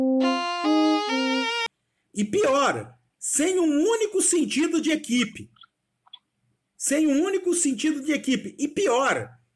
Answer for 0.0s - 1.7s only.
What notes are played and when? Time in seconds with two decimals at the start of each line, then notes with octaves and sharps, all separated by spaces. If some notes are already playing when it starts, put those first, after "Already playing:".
Already playing: C4
0.21 F4
0.65 D#4 G#4
1.09 C4 A#4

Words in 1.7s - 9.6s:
E pior, sem um único sentido de equipe. Sem um único sentido de equipe. E pior,